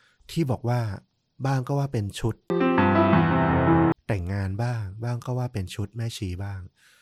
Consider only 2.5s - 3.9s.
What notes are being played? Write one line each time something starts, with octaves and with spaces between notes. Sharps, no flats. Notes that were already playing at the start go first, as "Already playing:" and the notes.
Already playing: F3 G4
C4
G2
E4
E2
C3
F1
E3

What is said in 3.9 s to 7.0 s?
แต่งงานบ้าง บ้างก็ว่าเป็นชุดแม่ชีบ้าง